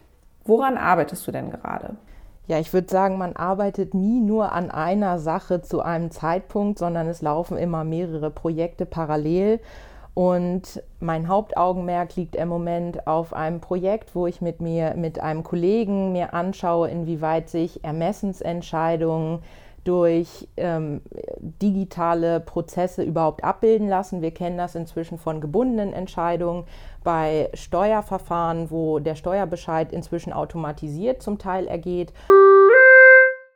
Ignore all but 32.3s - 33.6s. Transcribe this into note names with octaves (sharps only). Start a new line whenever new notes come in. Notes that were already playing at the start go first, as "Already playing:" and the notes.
Already playing: G4
A#4
C5